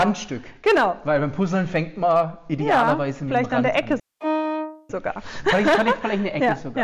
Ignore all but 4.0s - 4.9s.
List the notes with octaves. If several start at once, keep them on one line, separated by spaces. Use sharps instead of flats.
D#4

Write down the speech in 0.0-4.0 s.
Randstück. Genau. Weil beim Puzzeln fängt man idealerweise ja, mit Vielleicht an der Ecke an.